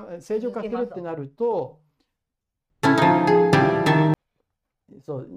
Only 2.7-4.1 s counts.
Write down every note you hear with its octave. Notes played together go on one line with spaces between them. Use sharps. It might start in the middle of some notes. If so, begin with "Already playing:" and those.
A3 C#4 E4
F3 D#4
G#4
F3 G3 E4 G4 D5
D#3 E5 A5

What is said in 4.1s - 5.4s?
そう。